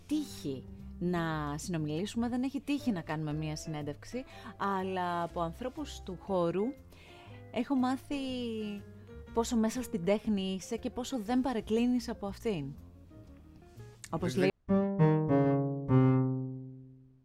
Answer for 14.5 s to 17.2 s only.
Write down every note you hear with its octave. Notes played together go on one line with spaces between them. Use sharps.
G3
D#3
C#3
C3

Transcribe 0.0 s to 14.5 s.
τύχει να συνομιλήσουμε, δεν έχει τύχει να κάνουμε μία συνέντευξη, αλλά από ανθρώπους του χώρου έχω μάθει πόσο μέσα στην τέχνη είσαι και πόσο δεν παρεκκλίνεις από αυτήν. Όπως δεν λέει,